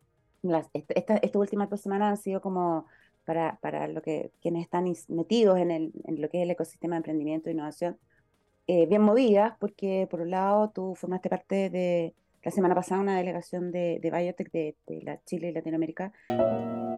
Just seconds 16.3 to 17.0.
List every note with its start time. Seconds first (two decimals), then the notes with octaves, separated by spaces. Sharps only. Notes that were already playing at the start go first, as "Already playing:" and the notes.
Already playing: A#2 D#5 F#5
16.39 C#5 E5
16.51 A#3